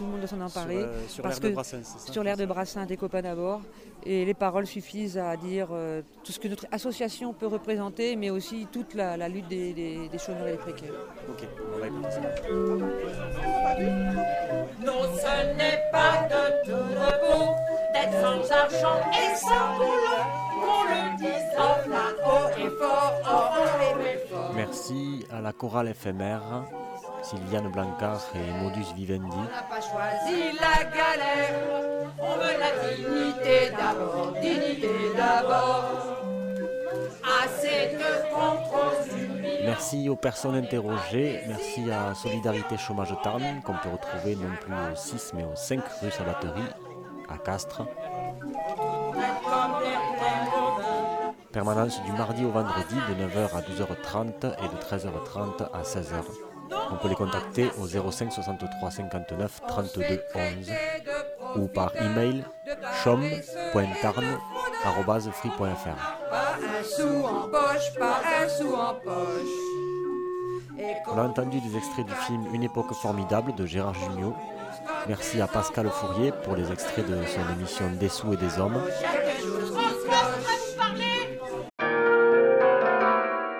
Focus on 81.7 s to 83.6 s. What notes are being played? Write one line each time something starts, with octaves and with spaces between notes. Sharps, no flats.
A#2 D#3 G5 D6
A#4
C3
B3 C5 C#5 F#5
A3 F4
E4 F#4 G4 A#4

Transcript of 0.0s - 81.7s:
le monde doit s'en emparer. Sur, euh, sur parce l'air de que- Brassens, c'est ça Sur l'air de Brassin, des copains d'abord. Et les paroles suffisent à dire euh, tout ce que notre association peut représenter, mais aussi toute la, la lutte des, des- des chômeurs et des précaires. Ok, on va écouter ça. Non, ce n'est pas de tout repos d'être sans argent et sans boulot. Qu'on le dise en là, haut et fort, oh, et fort. Merci à la chorale éphémère, Sylviane Blancard et Modus Vivendi. On n'a pas choisi la galère, on veut la dignité d'abord, dignité d'abord. Assez de contrôle. Merci aux personnes interrogées, merci à Solidarité Chômage Tarn, qu'on peut retrouver non plus au 6 mais au 5 rue Salaterie, à Castres. Permanence du mardi au vendredi de 9h à 12h30 et de 13h30 à 16h. On peut les contacter au 05 63 59 32 11 ou par email chom.tarn.free.fr. On a entendu des extraits du film Une époque formidable de Gérard Jugnot. Merci à Pascal Fourier pour les extraits de son émission Des sous et des hommes.